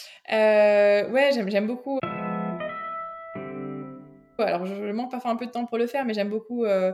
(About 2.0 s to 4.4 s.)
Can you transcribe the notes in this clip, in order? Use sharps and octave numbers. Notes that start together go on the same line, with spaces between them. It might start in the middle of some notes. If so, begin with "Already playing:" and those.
F3 G#3 B3 E5
D#5
E5
D3 G3 C4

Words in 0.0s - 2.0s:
Euh, ouais, j'aime beaucoup.